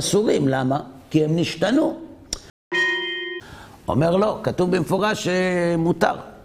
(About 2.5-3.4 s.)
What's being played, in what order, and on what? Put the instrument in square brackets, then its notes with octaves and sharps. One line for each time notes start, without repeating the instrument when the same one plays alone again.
[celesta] F4 F#4 A#6 C7 D#7 G7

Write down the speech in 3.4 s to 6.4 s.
אומר לא, כתוב במפורש שמותר.